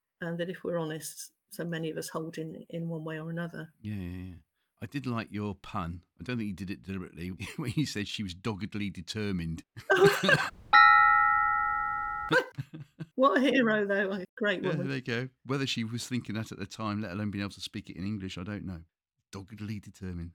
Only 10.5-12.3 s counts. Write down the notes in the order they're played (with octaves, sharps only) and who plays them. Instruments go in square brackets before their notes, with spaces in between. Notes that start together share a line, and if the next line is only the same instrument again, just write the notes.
[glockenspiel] G#5 E6 F6 A#6 B6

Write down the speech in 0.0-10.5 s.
and that if we're honest, so many of us hold in in one way or another. Yeah, yeah, yeah. I did like your pun. I don't think you did it deliberately when you said she was doggedly determined.